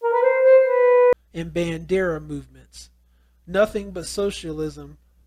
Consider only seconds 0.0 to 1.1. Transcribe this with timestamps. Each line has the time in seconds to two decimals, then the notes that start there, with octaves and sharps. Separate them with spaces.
0.03 A#4
0.13 B4
0.23 C5
0.43 C5
0.62 B4